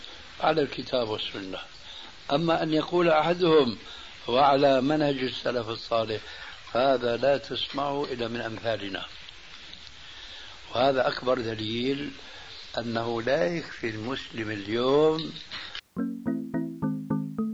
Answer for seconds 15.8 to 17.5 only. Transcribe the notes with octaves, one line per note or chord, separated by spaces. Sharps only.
F#3 A#3 C#4
E3 A3 C4 E4
E3 A3 C4 E4
D#3 G#3 C4
D#3 G#3 C4
A3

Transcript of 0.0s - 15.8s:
على الكتاب والسنة؟ أما أن يقول أحدهم وعلى منهج السلف الصالح هذا لا تسمعه إلا من أمثالنا. وهذا أكبر دليل أنه لا يكفي المسلم اليوم